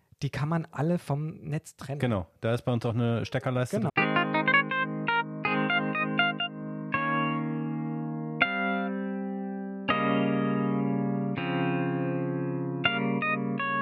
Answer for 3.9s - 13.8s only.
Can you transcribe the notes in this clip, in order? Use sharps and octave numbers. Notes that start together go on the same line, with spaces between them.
D#3 G#3 C4 G4
F4
D#4
C5
C#5
C5
A#4
D#3 G#3 C4 G#4
F5
D#5
F5
F5
D#3 A#3 C#4 C#5
G3 C4 F5
C#3 G3 A#3 C#4 D#5
C#3 F3 C4
C#3 G3 A#3 F5
D#5
C#5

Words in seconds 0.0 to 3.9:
die kann man alle vom Netz trennen. genau. Da ist bei uns auch eine Steckerleiste Genau.